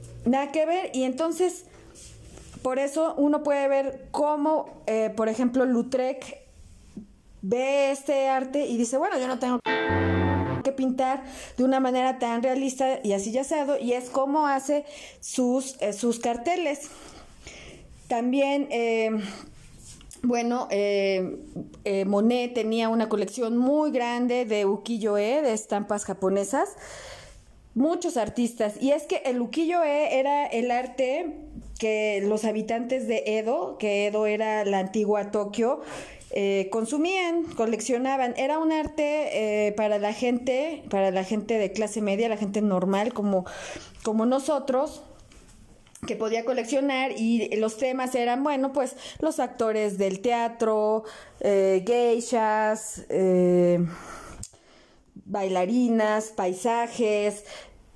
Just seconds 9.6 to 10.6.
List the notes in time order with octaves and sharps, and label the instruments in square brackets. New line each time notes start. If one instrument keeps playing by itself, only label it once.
[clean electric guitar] C4 E4 A4
[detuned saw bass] F#2
C3